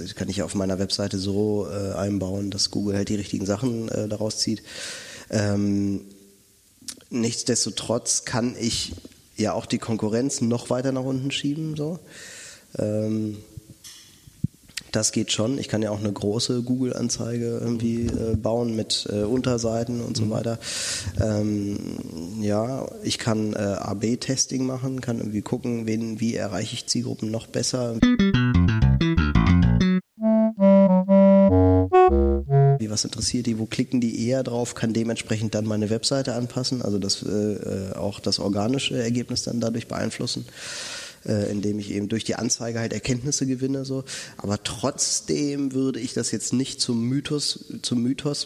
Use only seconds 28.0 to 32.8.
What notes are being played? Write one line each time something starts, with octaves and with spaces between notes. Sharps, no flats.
B3
G3
B2
F2
A2
C2
E3
D2
A1
F2
A#1
F#3
A3
G3
F#3
G3
F#2
F#4
C#2
C#3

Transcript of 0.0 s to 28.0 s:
äh, kann ich ja auf meiner Webseite so äh, einbauen, dass Google halt die richtigen Sachen äh, daraus zieht. Ähm, Nichtsdestotrotz kann ich ja auch die Konkurrenz noch weiter nach unten schieben. So. Ähm, das geht schon. Ich kann ja auch eine große Google-Anzeige irgendwie äh, bauen mit äh, Unterseiten und so weiter. Ähm, ja, ich kann äh, AB-Testing machen, kann irgendwie gucken, wen, wie erreiche ich Zielgruppen noch besser,